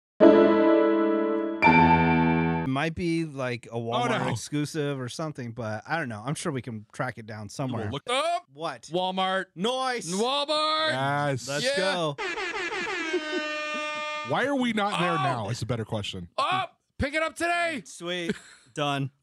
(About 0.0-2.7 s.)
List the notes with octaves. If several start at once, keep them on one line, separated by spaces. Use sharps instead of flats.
G#3 A3 D4 E4
E2 A5 D7